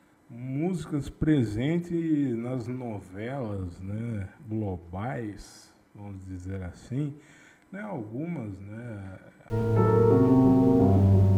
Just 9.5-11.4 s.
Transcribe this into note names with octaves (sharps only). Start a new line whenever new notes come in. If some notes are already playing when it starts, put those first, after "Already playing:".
Already playing: A2 A#4
A2
F#3 A4
A#4
A#3 A4
C3 F#4
C3
F#3
A#3
G2
G2
F#3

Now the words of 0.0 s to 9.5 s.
músicas presentes nas novelas né, globais, vamos dizer assim, né, algumas, né,